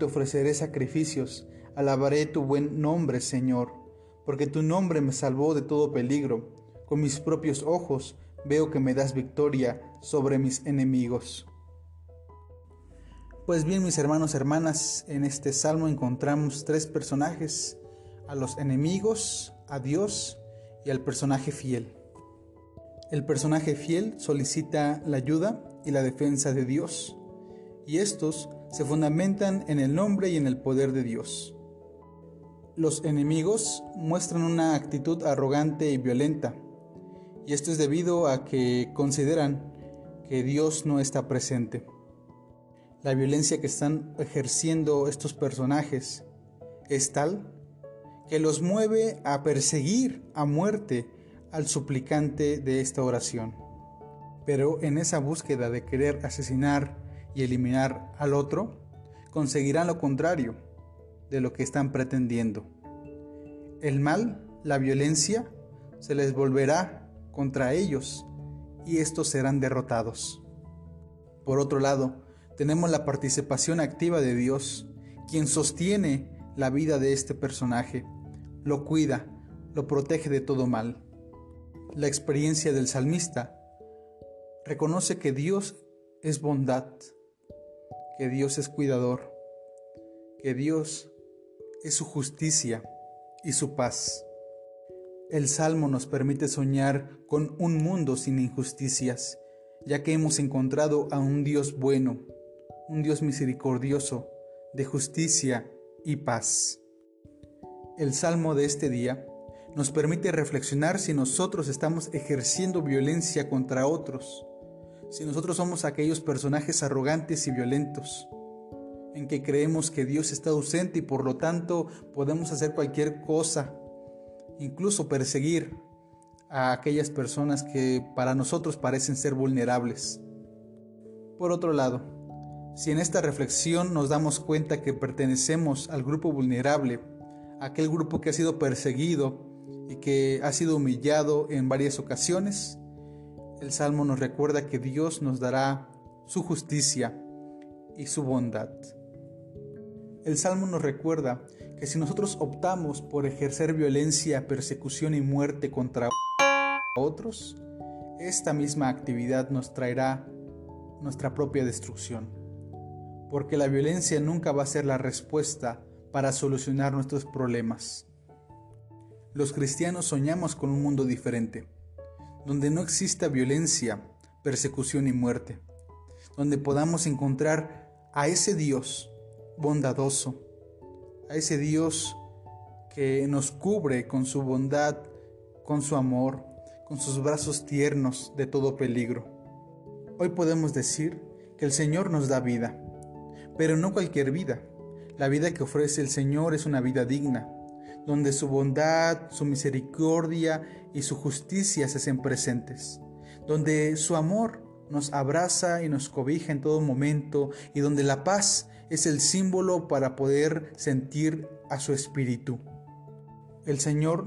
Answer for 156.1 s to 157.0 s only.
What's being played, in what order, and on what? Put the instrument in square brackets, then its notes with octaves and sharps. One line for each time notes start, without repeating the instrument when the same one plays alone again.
[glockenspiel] C6
[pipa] C#4 [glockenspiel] D7